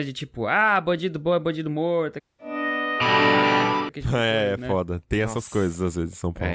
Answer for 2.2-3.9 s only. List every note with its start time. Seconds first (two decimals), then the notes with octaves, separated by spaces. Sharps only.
2.42 B3 D4 D#5
3.01 B2 G3 D4 A4 B5 D6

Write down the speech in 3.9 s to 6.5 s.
Que tipo é, coisa, né? foda. Tem Nossa. essas coisas às vezes em São Paulo.